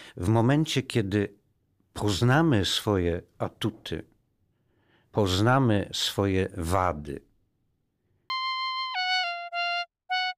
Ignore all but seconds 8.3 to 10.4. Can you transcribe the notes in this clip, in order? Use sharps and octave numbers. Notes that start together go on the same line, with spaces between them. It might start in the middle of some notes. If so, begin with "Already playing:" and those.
Already playing: C6
F#5
F5
F5
F#5